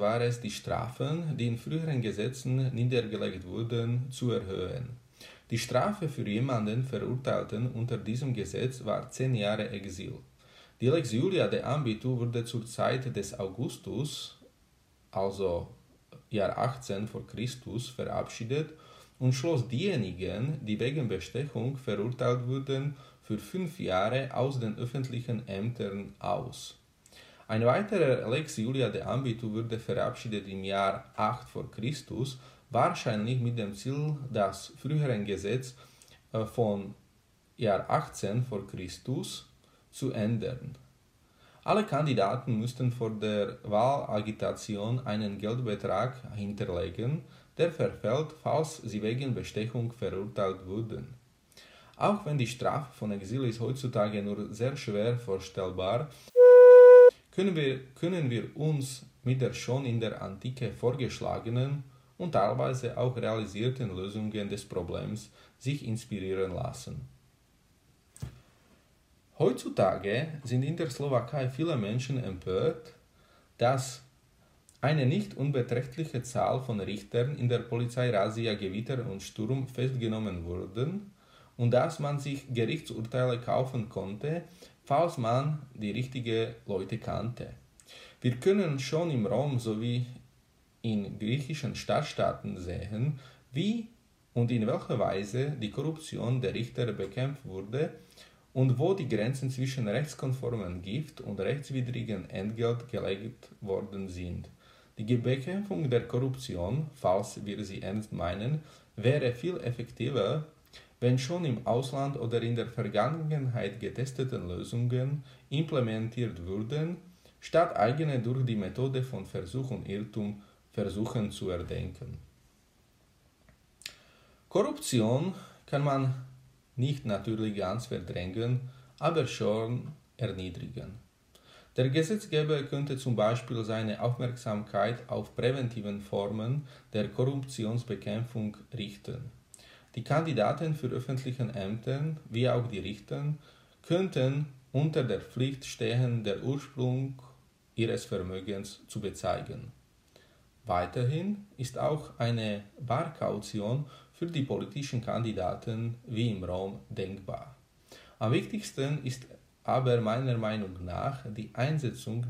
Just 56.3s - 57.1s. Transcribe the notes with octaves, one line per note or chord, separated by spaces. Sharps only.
B4